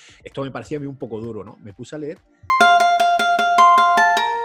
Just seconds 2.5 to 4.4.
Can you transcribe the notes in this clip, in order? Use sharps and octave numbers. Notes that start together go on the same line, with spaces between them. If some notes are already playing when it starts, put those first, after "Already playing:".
Already playing: C6
F5
F5
F5
F5
F5
C6
F5
A5
A#4